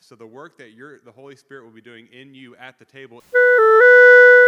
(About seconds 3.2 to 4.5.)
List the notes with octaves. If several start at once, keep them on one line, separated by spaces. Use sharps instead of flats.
B4
A4
B4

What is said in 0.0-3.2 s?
So the work that the Holy Spirit will be doing in you at the table